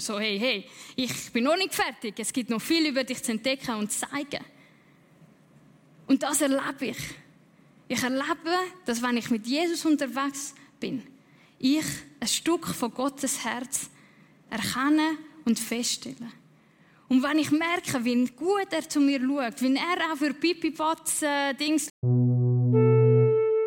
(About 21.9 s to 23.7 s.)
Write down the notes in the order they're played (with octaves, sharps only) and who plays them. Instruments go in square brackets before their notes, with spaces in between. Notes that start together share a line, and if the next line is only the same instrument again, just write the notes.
[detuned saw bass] B2
[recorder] A4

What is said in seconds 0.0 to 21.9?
So, hey, hey, ich bin noch nicht fertig. Es gibt noch viel über dich zu entdecken und zu zeigen. Und das erlebe ich. Ich erlebe, dass wenn ich mit Jesus unterwegs bin, ich ein Stück von Gottes Herz erkenne und feststelle. Und wenn ich merke, wie gut er zu mir schaut, wie er auch für Pipi-Patz-Dings